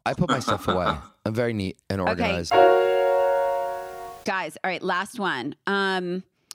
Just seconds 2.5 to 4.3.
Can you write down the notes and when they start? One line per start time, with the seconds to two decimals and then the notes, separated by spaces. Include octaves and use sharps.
2.51 F#4 A#4 C#5 F5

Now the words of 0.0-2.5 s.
I put my stuff away. I'm very neat and organized.